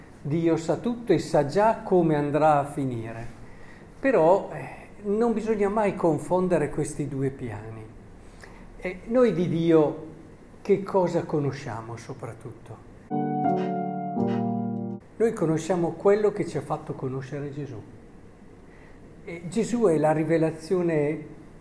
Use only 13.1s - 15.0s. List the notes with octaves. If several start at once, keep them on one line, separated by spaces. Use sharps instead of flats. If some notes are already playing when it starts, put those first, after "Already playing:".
Already playing: D3 G3 A#3 F#5
D3 F#3 A3 F5
A#2 G3 A#3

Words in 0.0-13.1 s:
Dio sa tutto e sa già come andrà a finire. Però eh, non bisogna mai confondere questi due piani. E noi di Dio che cosa conosciamo soprattutto?